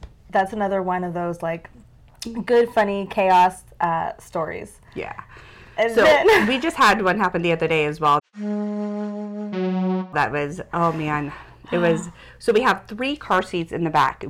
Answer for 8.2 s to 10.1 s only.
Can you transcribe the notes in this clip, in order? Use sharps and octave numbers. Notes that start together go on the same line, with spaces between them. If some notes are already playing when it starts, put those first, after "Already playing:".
G#3
F#3